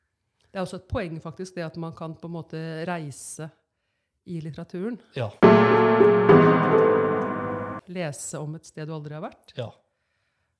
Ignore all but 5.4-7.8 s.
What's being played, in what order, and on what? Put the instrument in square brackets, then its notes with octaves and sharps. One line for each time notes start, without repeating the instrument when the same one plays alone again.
[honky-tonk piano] A#2 F#3 A3 [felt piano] G#4
[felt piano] A4
G#4
[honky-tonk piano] G#1 G#2 E3 G3 B3 [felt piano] G#4
[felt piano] A4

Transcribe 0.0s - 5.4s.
Det er også et poeng faktisk, det at man kan på en måte reise i litteraturen. Ja.